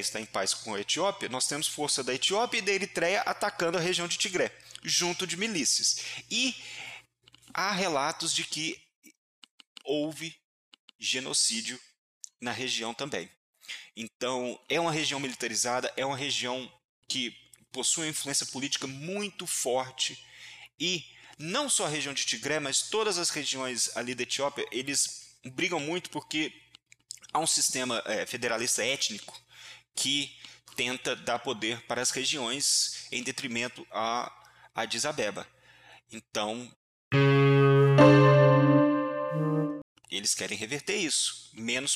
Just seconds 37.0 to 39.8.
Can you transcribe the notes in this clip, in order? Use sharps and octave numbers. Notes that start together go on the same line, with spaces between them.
C#3 G#4
D4 C5
D#3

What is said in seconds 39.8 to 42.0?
eles querem reverter isso. Menos